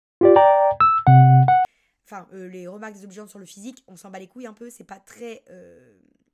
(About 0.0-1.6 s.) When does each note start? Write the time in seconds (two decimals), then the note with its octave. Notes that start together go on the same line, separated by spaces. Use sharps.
0.21 F4 G4 D5
0.36 D5 G5 A#5
0.80 E6
1.07 C3 F#5
1.48 F#5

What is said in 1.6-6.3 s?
Enfin, euh, les remarques des obligeantes sur le physique, on s'en bat les couilles un peu, c'est pas très euh,